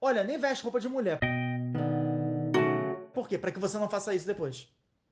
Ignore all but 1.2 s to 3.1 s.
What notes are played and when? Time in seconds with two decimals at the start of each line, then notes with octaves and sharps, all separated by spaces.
1.22 B2 D#5 G5
1.75 D3 D#3 B3
2.54 C#3 F#3 A3 F#4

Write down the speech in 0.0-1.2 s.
Olha, nem veste roupa de mulher.